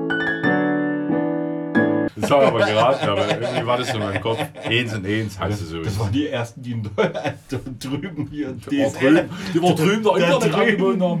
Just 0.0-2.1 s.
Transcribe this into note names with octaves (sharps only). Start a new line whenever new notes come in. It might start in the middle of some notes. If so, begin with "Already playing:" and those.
Already playing: E3 A3 C#4
F#6
A6
G#6
D3 F#3 B3 D4 A6
E3 B3 D4
A2 E3 B3 D4 G#6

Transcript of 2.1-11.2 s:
Das war aber geraten, aber irgendwie war das in meinem Kopf. 1 und 1 heißt es so. Das waren die ersten, die in drüben hier drüben- die waren drüben da Internet angeboten haben.